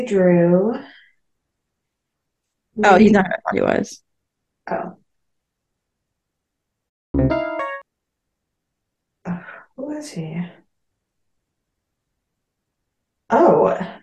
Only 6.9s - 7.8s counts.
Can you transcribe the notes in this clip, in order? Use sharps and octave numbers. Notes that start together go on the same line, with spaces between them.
C#2 C3
D#4 E4 F5
C#5 A#5